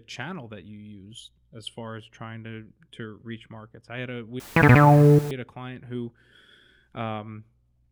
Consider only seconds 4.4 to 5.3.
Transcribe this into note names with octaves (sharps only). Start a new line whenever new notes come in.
E3
D3
B2
D3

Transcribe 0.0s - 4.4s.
channel that you use as far as trying to to reach markets i had a we